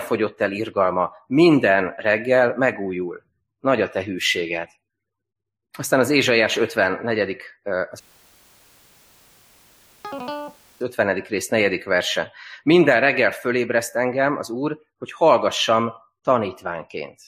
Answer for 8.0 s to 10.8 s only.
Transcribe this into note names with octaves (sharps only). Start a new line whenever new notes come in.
G#4
C#4
B3
D4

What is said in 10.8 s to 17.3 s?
50. rész 4. verse. Minden reggel fölébreszt engem az Úr, hogy hallgassam tanítványként.